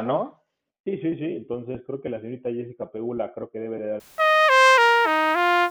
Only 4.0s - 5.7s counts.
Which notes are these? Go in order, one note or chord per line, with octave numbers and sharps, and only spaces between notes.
D#5
C5
A#4
D#4
F4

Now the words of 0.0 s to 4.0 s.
¿no? Sí, sí, sí. Entonces creo que la señorita Jessica Pegula creo que debe de dar